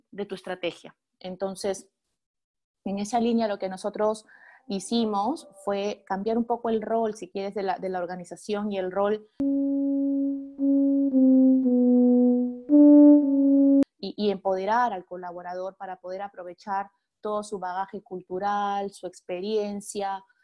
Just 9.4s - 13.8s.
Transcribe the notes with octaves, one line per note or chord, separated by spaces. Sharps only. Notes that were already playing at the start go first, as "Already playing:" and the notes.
Already playing: C#4
C#4
C4
B3
D4
C#4